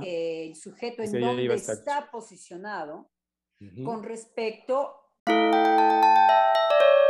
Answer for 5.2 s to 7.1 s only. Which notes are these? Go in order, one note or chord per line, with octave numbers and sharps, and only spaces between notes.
A3 E4 A4 F5
G5
G5
A5
G5
A5
G5
E5
E5
D5
C#5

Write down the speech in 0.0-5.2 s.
eh, el sujeto en dónde está posicionado con respecto